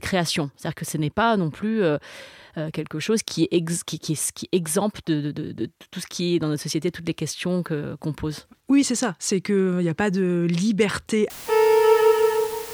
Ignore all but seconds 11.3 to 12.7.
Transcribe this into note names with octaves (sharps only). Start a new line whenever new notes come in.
A4 A#4